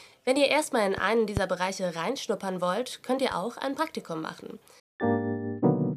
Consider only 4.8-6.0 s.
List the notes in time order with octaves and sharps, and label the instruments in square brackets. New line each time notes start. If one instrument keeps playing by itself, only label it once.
[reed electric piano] G#2 A#3 D4 G4 A6
B2 D3 D#3 F#3 A#3 B3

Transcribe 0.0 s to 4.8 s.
Wenn ihr erstmal in einen dieser Bereiche reinschnuppern wollt, könnt ihr auch ein Praktikum machen.